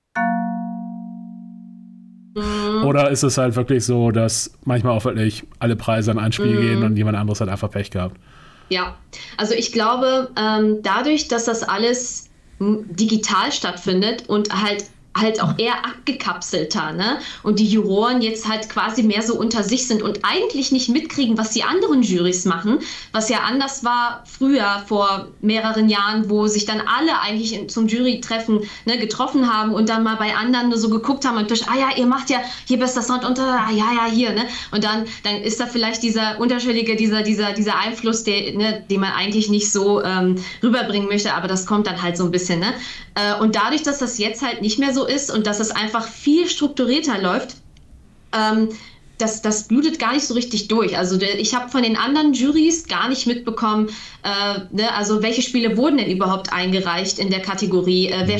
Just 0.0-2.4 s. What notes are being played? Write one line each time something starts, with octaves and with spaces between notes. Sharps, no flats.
F#3 A#3 F5 C#6 F#6 A6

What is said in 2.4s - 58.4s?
Mm. Oder ist es halt wirklich so, dass manchmal auch wirklich alle Preise an ein Spiel mm. gehen und jemand anderes hat einfach Pech gehabt? Ja, also ich glaube, ähm, dadurch, dass das alles digital stattfindet und halt halt auch eher abgekapselter, ne? Und die Juroren jetzt halt quasi mehr so unter sich sind und eigentlich nicht mitkriegen, was die anderen Jurys machen, was ja anders war früher vor mehreren Jahren, wo sich dann alle eigentlich zum Jurytreffen ne, getroffen haben und dann mal bei anderen nur so geguckt haben und durch, ah ja, ihr macht ja hier bester Sound und ah, ja, ja, hier, ne? Und dann, dann ist da vielleicht dieser unterschwellige, dieser, dieser, dieser Einfluss, der, ne, den man eigentlich nicht so ähm, rüberbringen möchte, aber das kommt dann halt so ein bisschen, ne? Äh, und dadurch, dass das jetzt halt nicht mehr so ist und dass es einfach viel strukturierter läuft, ähm, das, das blutet gar nicht so richtig durch. Also ich habe von den anderen Juries gar nicht mitbekommen, äh, ne, also welche Spiele wurden denn überhaupt eingereicht in der Kategorie, äh, wer mhm.